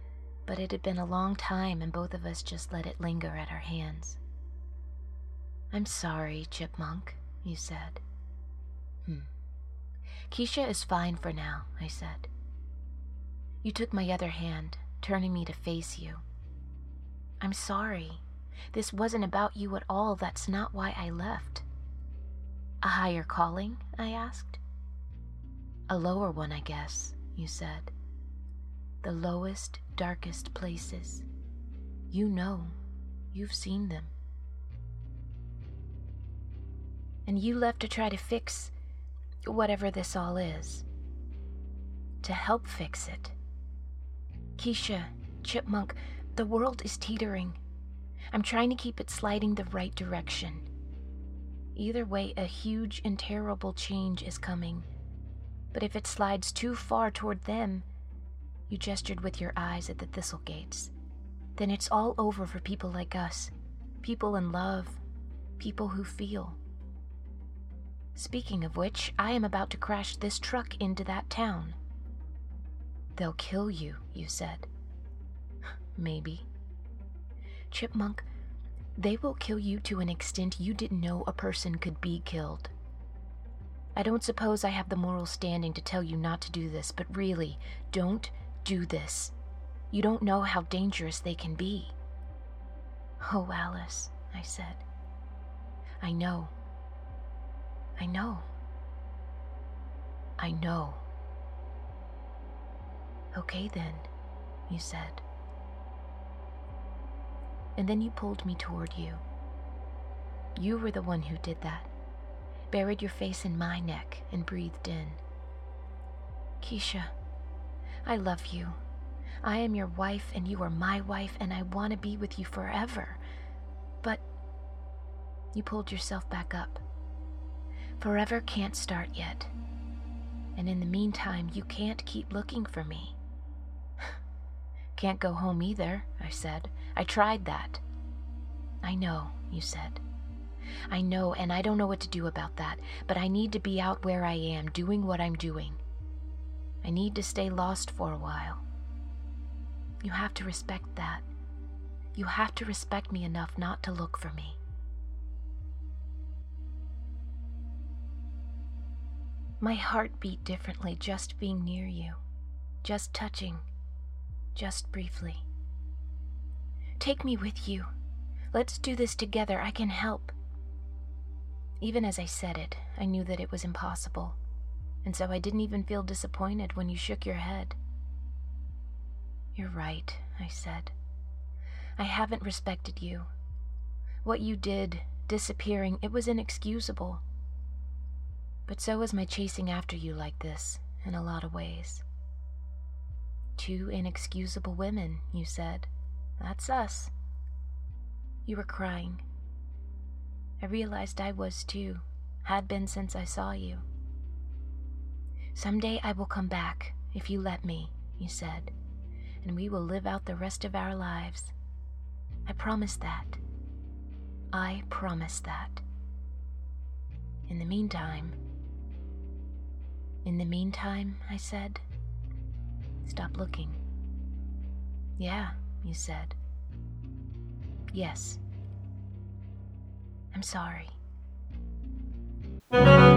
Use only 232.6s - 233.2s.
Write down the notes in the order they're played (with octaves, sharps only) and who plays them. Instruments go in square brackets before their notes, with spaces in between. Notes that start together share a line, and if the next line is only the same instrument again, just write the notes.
[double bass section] C#2 C#3 F#3 [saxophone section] B3
[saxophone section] C#4
B3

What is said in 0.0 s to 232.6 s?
But it had been a long time, and both of us just let it linger at our hands. I'm sorry, Chipmunk, you said. Hmm. Keisha is fine for now, I said. You took my other hand, turning me to face you. I'm sorry. This wasn't about you at all. That's not why I left. A higher calling? I asked. A lower one, I guess, you said. The lowest, darkest places. You know. You've seen them. And you left to try to fix whatever this all is. To help fix it. Keisha, Chipmunk, the world is teetering. I'm trying to keep it sliding the right direction. Either way, a huge and terrible change is coming. But if it slides too far toward them, you gestured with your eyes at the thistle gates, then it's all over for people like us. People in love, people who feel. Speaking of which, I am about to crash this truck into that town. They'll kill you, you said. Maybe. Chipmunk, they will kill you to an extent you didn't know a person could be killed. I don't suppose I have the moral standing to tell you not to do this, but really, don't do this. You don't know how dangerous they can be. Oh, Alice, I said. I know. I know. I know. Okay then, you said. And then you pulled me toward you. You were the one who did that. Buried your face in my neck and breathed in. Keisha, I love you. I am your wife and you are my wife, and I want to be with you forever. But you pulled yourself back up. Forever can't start yet. And in the meantime, you can't keep looking for me. can't go home either, I said. I tried that. I know, you said. I know, and I don't know what to do about that, but I need to be out where I am, doing what I'm doing. I need to stay lost for a while. You have to respect that. You have to respect me enough not to look for me. My heart beat differently just being near you, just touching, just briefly. Take me with you. Let's do this together. I can help. Even as I said it, I knew that it was impossible, and so I didn't even feel disappointed when you shook your head. You're right, I said. I haven't respected you. What you did, disappearing, it was inexcusable. But so was my chasing after you like this, in a lot of ways. Two inexcusable women, you said. That's us. You were crying. I realized I was too, had been since I saw you. Someday I will come back, if you let me, you said, and we will live out the rest of our lives. I promise that. I promise that. In the meantime, in the meantime, I said, stop looking. Yeah, you said. Yes. I'm sorry.